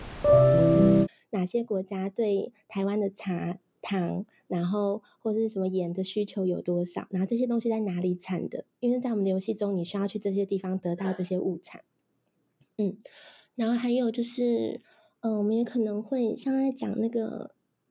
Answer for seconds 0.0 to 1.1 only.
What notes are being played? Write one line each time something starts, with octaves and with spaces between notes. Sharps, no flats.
D5
C3 E5
E3
G3